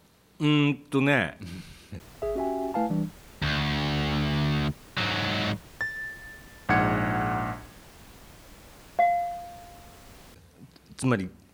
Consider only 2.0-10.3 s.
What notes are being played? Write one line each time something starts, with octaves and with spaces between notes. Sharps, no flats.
G#1 G#4 E5
C#4 F#4 G4 E5 G5 G#5
A3 E4 B4 F5 G#5 A5
E3 G3 D4
D2
G#2 F#3
A6
A#1 G#2 F#5 G#6 C#7
F5